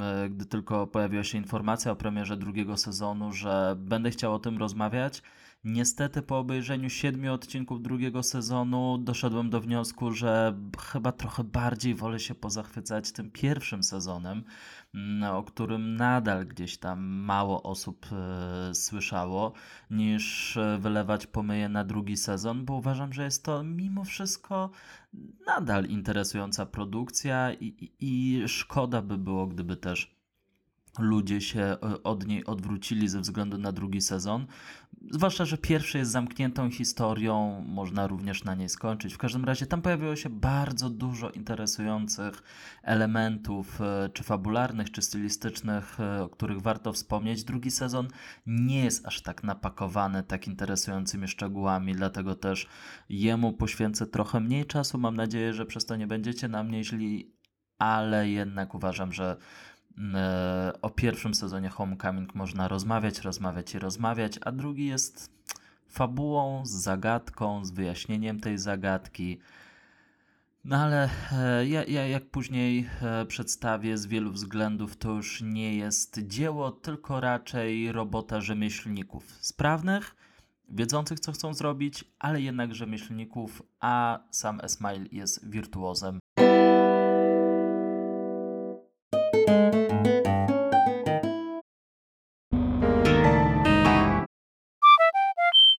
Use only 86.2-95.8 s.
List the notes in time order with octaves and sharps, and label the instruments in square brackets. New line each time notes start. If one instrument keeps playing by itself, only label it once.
[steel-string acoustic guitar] G3 B3 E4
[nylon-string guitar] D#5
A4
G#3
A3
G#2
B3
G2
C#4
G5
B3
D#3
E4
[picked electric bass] G1 D#2 B3
[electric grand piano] G3 G#3 [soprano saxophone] A#3
[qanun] D#3 A4 A#4
[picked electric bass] C#2 A2 [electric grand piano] D5 A5 B6
[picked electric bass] F#1 C2 G#3 [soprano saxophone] D#4 [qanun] C5
[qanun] E3 E4 G4 [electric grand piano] F#5 G#5 C#6
[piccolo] D6
E5
G5
F5
G7